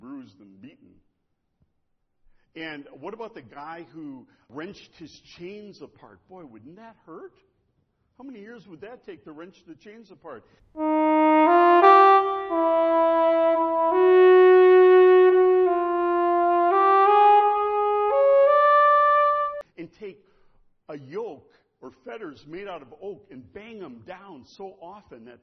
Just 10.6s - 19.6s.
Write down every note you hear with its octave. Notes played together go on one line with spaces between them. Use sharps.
D#4
F4
G4
E4
E4
F#4
F#4
F4
G4
G#4
G#4
C#5
D5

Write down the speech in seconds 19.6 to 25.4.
and take a yoke or fetters made out of oak and bang them down so often that